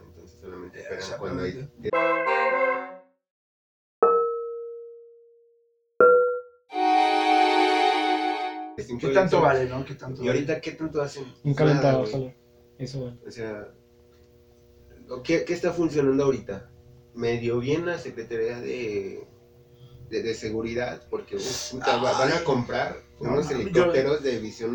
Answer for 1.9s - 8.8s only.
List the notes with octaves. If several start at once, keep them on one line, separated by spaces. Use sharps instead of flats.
E3 C5 E5
A#3 G4
F#3 C4
A#4
B4
D#4 F#4 G#4 A4 F#5 G5